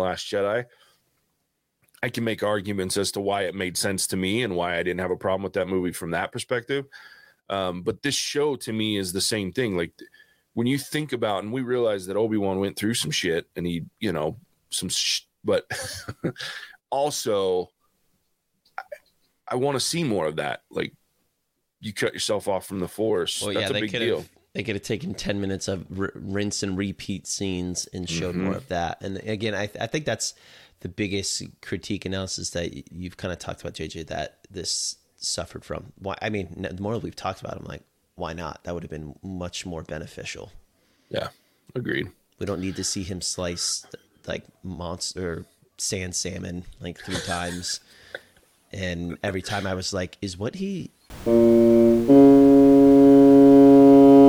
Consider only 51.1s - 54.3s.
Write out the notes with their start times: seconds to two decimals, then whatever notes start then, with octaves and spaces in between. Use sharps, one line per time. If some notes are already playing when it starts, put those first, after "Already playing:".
51.27 A#2
52.09 C#3